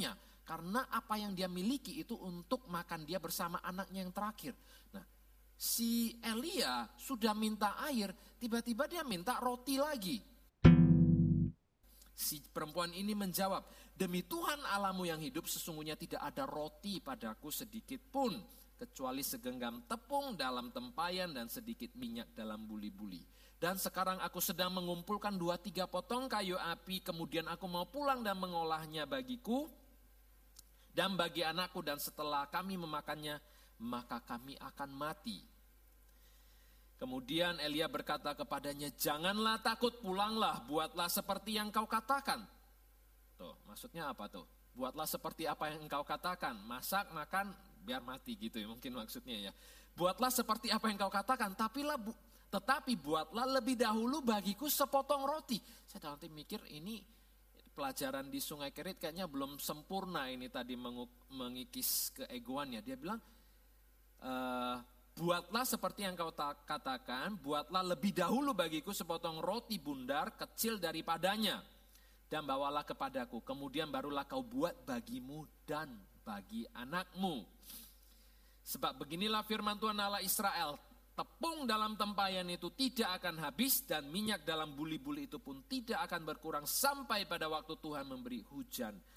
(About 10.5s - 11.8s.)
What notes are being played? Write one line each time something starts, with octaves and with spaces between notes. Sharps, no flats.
G1 E3 F3 B3